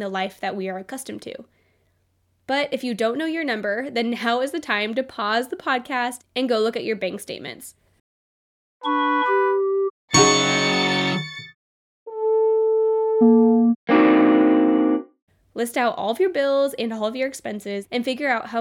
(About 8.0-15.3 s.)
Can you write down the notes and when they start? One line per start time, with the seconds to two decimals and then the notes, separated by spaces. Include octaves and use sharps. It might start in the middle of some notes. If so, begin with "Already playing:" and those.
8.84 D4 B4 C#6
9.27 G4
10.14 C#3 F#3 D#4 F#4 G#4 C#6 A6 C#7
12.09 A4
13.21 A#3
13.89 A#3 C4 D4 D#4 F#4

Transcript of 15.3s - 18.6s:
List out all of your bills and all of your expenses and figure out how